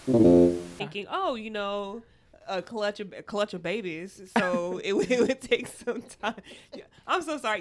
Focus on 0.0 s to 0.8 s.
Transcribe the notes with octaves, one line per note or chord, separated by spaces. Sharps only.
C3
A#2
A2
F2